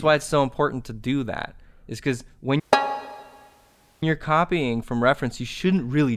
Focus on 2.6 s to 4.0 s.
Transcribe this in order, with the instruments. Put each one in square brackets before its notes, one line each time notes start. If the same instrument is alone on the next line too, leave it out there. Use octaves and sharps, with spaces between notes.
[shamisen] C#4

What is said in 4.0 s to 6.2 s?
you're copying from reference, you shouldn't really